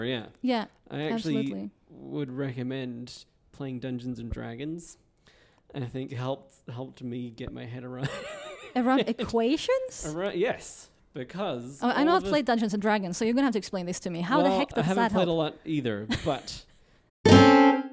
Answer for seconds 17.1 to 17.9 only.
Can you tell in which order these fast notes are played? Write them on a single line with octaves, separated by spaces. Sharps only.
A4 D#4 C4 C#4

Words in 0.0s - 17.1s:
Yeah, Yeah. I actually absolutely. would recommend playing Dungeons and Dragons. I think helped helped me get my head around. Around equations. around yes, because Oh, I know I've played Dungeons and Dragons, so you're gonna have to explain this to me. How the heck does that I haven't played help? a lot either, but